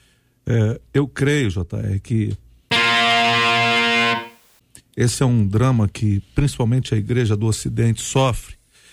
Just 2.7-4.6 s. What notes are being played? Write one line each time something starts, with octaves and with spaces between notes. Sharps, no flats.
A#3 F4